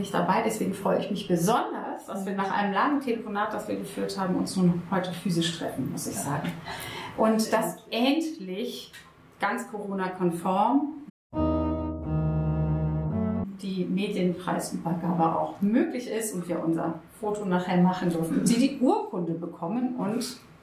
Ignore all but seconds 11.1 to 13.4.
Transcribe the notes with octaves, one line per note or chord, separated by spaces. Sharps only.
E2 D#4
D2 D#3
F#2 A3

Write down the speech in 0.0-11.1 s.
nicht dabei, deswegen freue ich mich besonders, dass wir nach einem langen Telefonat, das wir geführt haben, uns nun heute physisch treffen, muss ich sagen. Und dass endlich ganz Corona-konform